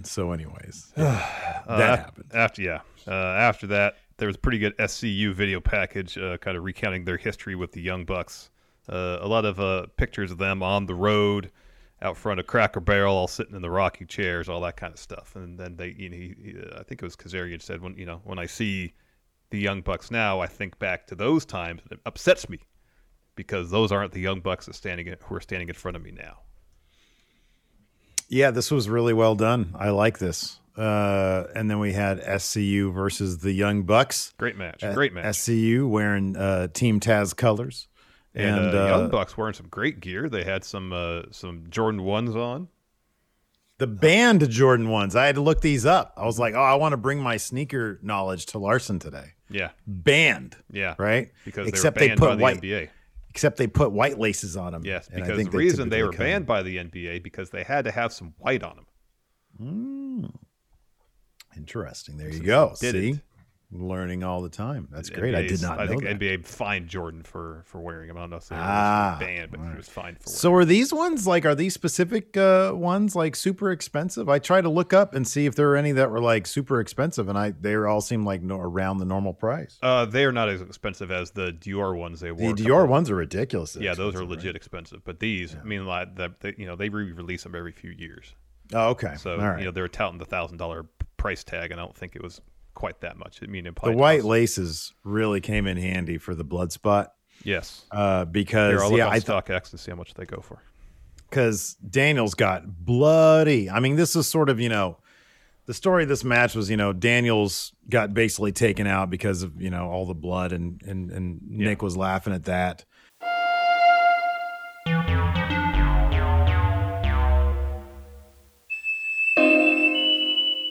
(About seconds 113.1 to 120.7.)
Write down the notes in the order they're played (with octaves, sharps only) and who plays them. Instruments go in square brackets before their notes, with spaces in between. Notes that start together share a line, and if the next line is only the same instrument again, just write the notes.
[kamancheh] F5
[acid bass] E3
F2
F3
D4
G1
E2
G2
C#2
[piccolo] E7
[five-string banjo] C4 D#4 F4
[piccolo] F#7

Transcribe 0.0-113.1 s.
So, anyways, yeah, Uh, that af- happened. After yeah, uh, after that, there was a pretty good SCU video package, uh, kind of recounting their history with the Young Bucks. Uh, a lot of uh, pictures of them on the road, out front of Cracker Barrel, all sitting in the rocking chairs, all that kind of stuff. And then they, you know, he, he, uh, I think it was Kazarian said, when you know, when I see the Young Bucks now, I think back to those times. and It upsets me because those aren't the Young Bucks that standing in, who are standing in front of me now. Yeah, this was really well done. I like this. Uh, and then we had SCU versus the Young Bucks. Great match, Uh, great match. SCU wearing uh, Team Taz colors. And, And, uh, uh, Young Bucks wearing some great gear. They had some uh, some Jordan ones on. The banned Jordan ones. I had to look these up. I was like, oh, I want to bring my sneaker knowledge to Larson today. Yeah, Banned. yeah, Right? Because Except they they were banned put by white- the NBA. Except they put white laces on them. Yes, And I because think the reason they were come- banned by the NBA because they had to have some white on them. Hmm. Interesting. There you go. did See? it. Learning all the time. That's great. I did not I think that. NBA fined Jordan for for wearing them. I don't know if they were Ah, banned, but he was fined for. So are these ones like are these specific uh, ones like super expensive? I tried to look up and see if there were any that were like super expensive, and I they all seem like no, around the normal price. Uh, they are not as expensive as the Dior ones they The wore. a Dior ones are ridiculous. Yeah, those are legit expensive. But these, I mean, like the, the, you know, they re-release them every few years. Oh, okay. So right. you know, they're touting the thousand dollar price tag, and I don't think it was quite that much. I mean, the white laces really came in handy for the blood spot Yes. uh, Here, because look yeah, I thought StockX and see how much they go for. because Daniels got bloody. I mean, this is sort of you know the story of this match was you know Daniels got basically taken out because of you know all the blood and and and Nick was laughing at that.